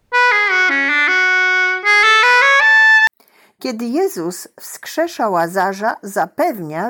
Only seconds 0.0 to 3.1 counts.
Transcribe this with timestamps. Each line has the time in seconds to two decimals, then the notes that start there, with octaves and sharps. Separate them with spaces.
0.13 B4
0.32 G#4
0.51 F#4
0.70 C#4
0.89 D4
1.08 F#4
1.85 G#4
2.04 A4
2.23 B4
2.42 C#5
2.61 A5